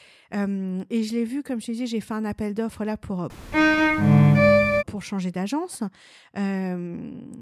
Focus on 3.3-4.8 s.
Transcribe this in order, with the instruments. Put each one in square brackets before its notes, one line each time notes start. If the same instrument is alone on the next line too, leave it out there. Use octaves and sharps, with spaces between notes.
[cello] D#4
G#2 D3
D5